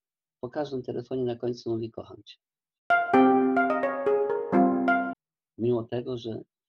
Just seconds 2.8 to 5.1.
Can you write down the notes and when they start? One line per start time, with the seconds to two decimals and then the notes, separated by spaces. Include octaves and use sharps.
2.90 F5
3.14 C4 G4 G5
3.57 F5
3.70 D#5
3.83 C#5
4.06 G#4
4.30 A#4
4.52 G3 C4 F4
4.88 F5